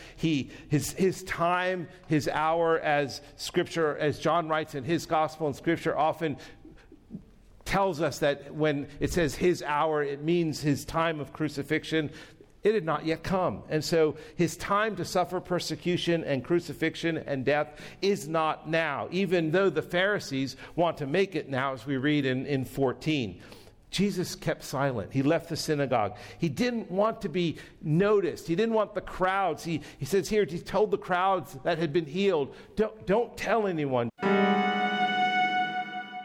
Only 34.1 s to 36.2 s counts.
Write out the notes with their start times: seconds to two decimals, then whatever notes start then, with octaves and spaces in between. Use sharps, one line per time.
34.23 G3 G#3 F#5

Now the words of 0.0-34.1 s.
He, his, his time, his hour, as Scripture, as John writes in his gospel and Scripture, often tells us that when it says his hour, it means his time of crucifixion. It had not yet come. And so his time to suffer persecution and crucifixion and death is not now, even though the Pharisees want to make it now, as we read in, in 14. Jesus kept silent. He left the synagogue. He didn't want to be noticed. He didn't want the crowds. He, he says here, he told the crowds that had been healed, don't, don't tell anyone.